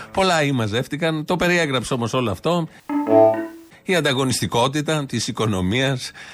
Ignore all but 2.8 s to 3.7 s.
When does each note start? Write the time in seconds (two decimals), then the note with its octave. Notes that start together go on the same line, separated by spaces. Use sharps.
2.89 D4
3.07 A2 D4
3.34 E4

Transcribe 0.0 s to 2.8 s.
Πολλά ή μαζεύτηκαν. Το περιέγραψε όμως όλο αυτό.